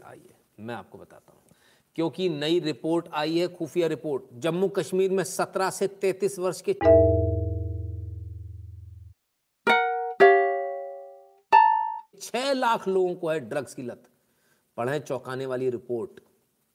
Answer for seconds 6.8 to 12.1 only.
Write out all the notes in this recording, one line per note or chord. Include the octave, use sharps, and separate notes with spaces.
E2 G#2 D#4 A#4 E5
A#4 F#5
G4 C#5 F5
A5 A#5